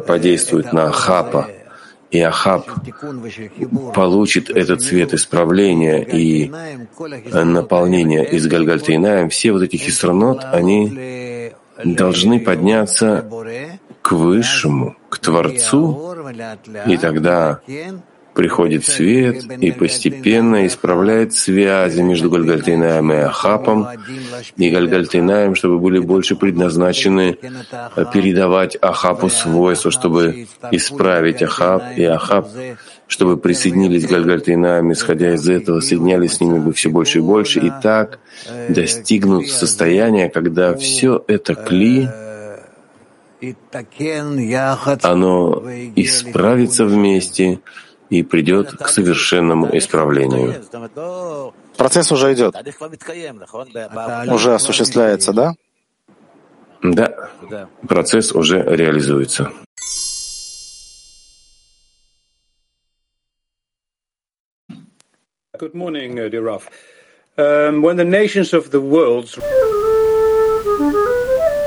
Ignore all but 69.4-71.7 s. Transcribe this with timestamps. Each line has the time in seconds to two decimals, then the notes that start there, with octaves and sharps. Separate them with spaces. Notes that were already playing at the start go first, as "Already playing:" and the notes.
69.41 D5
69.52 C5
69.62 A4
69.72 G#4
69.83 A4
70.65 G#4
70.79 D4
70.92 G#4
71.06 B4
71.26 C5
71.38 E5
71.47 D5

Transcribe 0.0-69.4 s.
подействует на Ахапа, и Ахаб получит этот цвет исправления и наполнения из Гальгальтейнаем, все вот эти хисранот, они должны подняться к Высшему, к Творцу, и тогда приходит свет и постепенно исправляет связи между Гальгальтейнаем и Ахапом, и Гальгальтейнаем, чтобы были больше предназначены передавать Ахапу свойства, чтобы исправить Ахап и Ахап, чтобы присоединились к Гальгальтейнаем, исходя из этого, соединялись с ними бы все больше и больше, и так достигнут состояния, когда все это кли, оно исправится вместе, и придет к совершенному исправлению. Процесс уже идет. Уже осуществляется, да? Да, процесс уже реализуется. Good morning, dear Raf. Um,